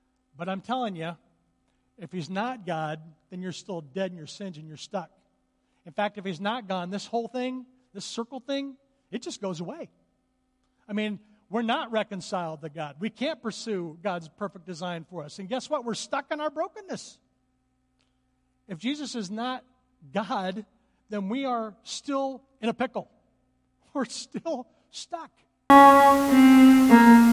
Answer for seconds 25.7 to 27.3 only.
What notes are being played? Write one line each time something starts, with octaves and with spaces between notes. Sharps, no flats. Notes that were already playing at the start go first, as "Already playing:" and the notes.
Already playing: C#4
C4
A#3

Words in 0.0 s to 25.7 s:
but I'm telling you, if he's not God, then you're still dead in your sins and you're stuck. In fact, if he's not gone, this whole thing, this circle thing, it just goes away. I mean, we're not reconciled to God. We can't pursue God's perfect design for us. And guess what? We're stuck in our brokenness. If Jesus is not God, then we are still in a pickle. We're still stuck.